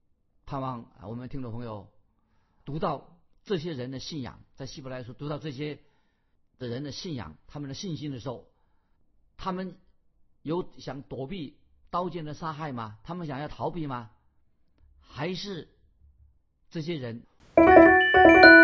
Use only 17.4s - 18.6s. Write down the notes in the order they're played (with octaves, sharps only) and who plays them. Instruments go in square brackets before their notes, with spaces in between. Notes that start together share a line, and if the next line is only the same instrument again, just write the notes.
[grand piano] E4 [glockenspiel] D7
[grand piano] F#4
[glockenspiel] A6
[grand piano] E4
[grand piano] F#4 [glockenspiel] A6
[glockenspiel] F#7
[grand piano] F#4 [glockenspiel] A6
[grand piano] E4
[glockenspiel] D7
[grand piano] F#4
[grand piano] E4 [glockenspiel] F#6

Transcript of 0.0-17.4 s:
盼望啊，我们听众朋友读到这些人的信仰，在希伯来书读到这些的人的信仰，他们的信心的时候，他们有想躲避刀剑的杀害吗？他们想要逃避吗？还是这些人